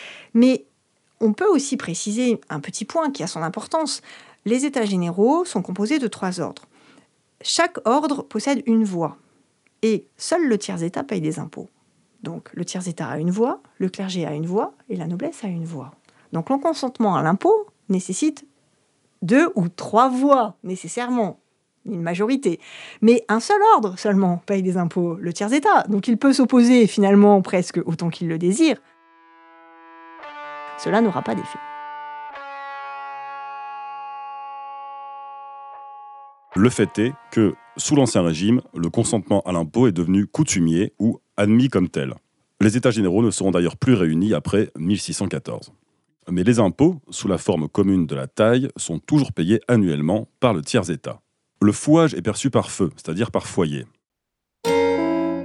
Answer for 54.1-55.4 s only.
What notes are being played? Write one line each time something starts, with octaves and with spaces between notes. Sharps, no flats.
F2 C#4 A#4 C5
E4